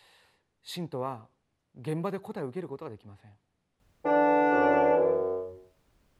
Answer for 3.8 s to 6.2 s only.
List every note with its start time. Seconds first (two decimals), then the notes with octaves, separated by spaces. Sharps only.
4.05 D3 E3 D4
4.28 E3
4.51 F#2
4.73 E3
4.96 F#2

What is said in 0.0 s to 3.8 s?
信徒は現場で答えを受けることができません。